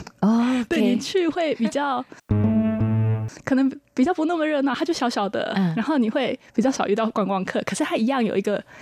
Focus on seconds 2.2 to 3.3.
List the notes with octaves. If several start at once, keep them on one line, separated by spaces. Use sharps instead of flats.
G#2
A3
A2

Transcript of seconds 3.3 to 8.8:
可能比较不那么热闹，它就小小的，uh. 然后你会比较少遇到观光客。可是它一样有一个